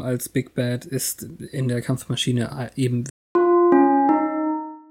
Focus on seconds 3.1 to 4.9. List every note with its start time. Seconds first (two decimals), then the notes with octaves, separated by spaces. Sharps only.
3.35 F4
3.72 C#4
4.09 D#4